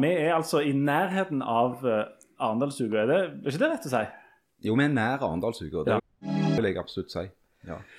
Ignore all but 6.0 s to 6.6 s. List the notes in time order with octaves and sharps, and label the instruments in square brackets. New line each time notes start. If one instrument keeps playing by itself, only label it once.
[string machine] D#3 G3 C#4 E5 G#5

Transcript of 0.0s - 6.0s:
Vi er altså i nærheten av uh, Arendalsuka. Er, det- er ikke det rett å si? Jo, vi er nær Arendalsuka, det Ja.